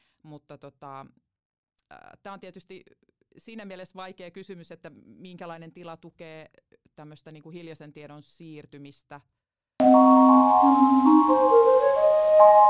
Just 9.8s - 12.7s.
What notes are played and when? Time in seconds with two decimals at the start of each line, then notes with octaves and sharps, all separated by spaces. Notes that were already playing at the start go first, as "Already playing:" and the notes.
Already playing: C4 D#5 F#5
9.94 A#5 C#6
10.16 A#5 C#6
10.28 G#5 C6
10.39 G#5 C6
10.50 F#5 A#5
10.62 C#4 G#5 C6
10.72 C4
10.84 C4
10.95 C4
11.05 D#4 A#5 C#6
11.28 C5 G#5 C6
11.50 A#4
11.65 C5
11.80 C#5
11.95 D#5
12.40 G#5 C6